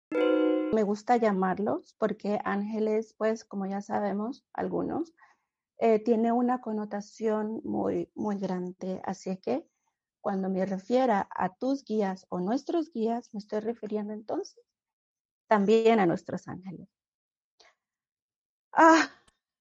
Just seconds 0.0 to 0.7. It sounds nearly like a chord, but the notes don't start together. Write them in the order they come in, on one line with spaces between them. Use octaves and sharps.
D#4 B4 F#4 C5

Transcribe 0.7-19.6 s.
me gusta llamarlos, porque ángeles, pues como ya sabemos, algunos, eh, tiene una connotación muy, muy grande. Así que cuando me refiera a tus guías o nuestros guías, me estoy refiriendo entonces también a nuestros ángeles. Ah,